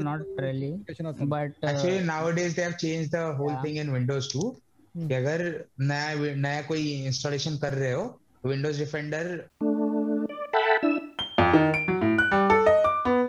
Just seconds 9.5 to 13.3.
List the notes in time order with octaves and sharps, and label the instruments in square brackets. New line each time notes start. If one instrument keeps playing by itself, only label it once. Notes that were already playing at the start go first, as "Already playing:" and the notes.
[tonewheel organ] A3 D4
D5
A4 E5 F#5 G5 A5 B5
D4 E4 E6
[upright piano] G7
F2
D#3
D7
F#3
A2
F#6
G3
A4
D#5
D6
B3